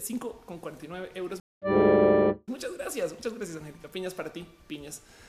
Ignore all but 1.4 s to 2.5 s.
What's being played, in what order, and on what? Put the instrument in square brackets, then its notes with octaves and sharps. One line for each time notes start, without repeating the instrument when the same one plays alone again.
[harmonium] D2 G#2 G3 D5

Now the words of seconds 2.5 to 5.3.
Muchas gracias. Muchas gracias, Angélica. Piñas para ti, piñas,